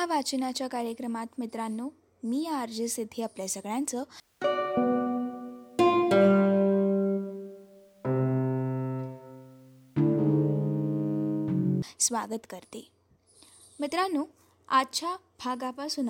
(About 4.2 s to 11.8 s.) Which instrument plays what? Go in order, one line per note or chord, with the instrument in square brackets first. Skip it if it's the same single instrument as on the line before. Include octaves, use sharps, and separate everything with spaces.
[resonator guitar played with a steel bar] F#4 D5
[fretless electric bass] B3
[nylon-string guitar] F4
G3
[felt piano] C3
[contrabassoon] A2 [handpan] D3 D4
[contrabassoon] G#2
[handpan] C#3 F#3